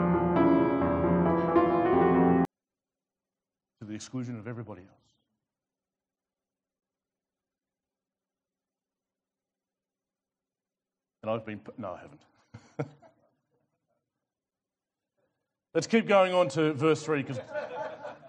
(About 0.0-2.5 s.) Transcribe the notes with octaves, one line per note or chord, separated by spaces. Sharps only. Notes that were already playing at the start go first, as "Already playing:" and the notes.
Already playing: E2 F3 D4
F3
C#3 E4
C#3
E2
F3
E3 E4
E3
F4
E3
F#4
F2 G4
F#4
F2 F#4